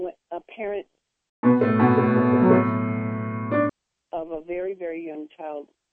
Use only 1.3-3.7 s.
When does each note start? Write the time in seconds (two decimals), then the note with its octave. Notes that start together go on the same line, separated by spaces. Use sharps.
1.43 B2 B3
1.61 A2 A3
1.79 B2 B3
1.97 A2 A3
2.16 A2 A3
2.33 A3
2.42 F#3
2.50 A2 A3
3.51 D4